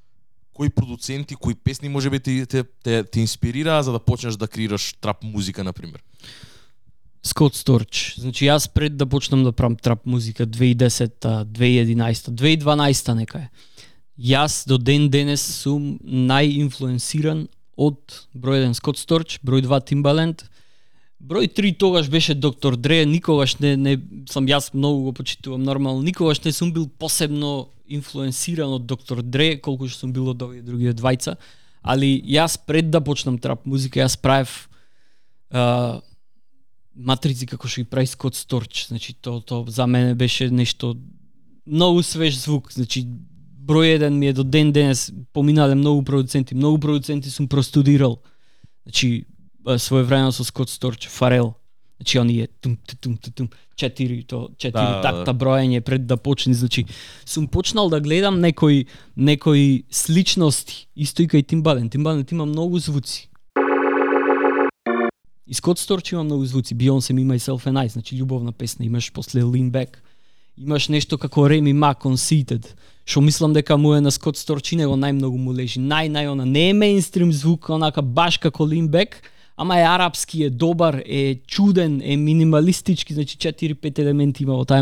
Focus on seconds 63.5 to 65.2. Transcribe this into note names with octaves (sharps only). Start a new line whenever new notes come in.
C#4 F#4 G#4 A4 B4
A#3 F4 F#4 D5